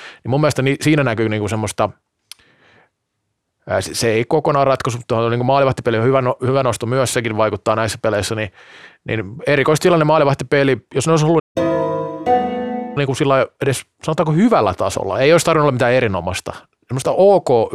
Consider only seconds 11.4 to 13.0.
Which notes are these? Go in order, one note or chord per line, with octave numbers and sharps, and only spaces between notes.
D#3 E4 C5
A3 B3 F#5